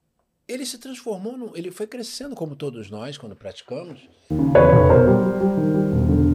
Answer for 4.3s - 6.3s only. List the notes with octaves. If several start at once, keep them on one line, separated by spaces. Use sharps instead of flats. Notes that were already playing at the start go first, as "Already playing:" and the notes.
Already playing: D#2
C#3
E2 B4 C#5
F1
B2 A#4 C5
G3
G3
G3
D#3
G3
E1
D3